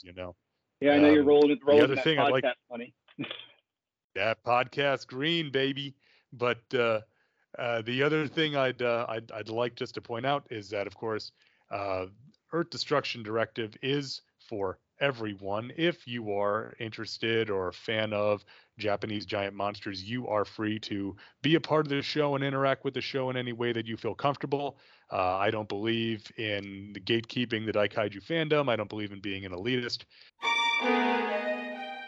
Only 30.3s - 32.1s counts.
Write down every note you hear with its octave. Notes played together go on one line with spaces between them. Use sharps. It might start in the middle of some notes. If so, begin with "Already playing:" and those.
A#5 D6
A3 B3 G#4 A#4
D#5
G5